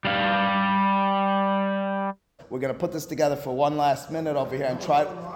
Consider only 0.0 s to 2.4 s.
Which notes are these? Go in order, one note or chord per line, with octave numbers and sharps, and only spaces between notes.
G3 F5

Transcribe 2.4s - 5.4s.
We're going to put this together for one last minute over here and try.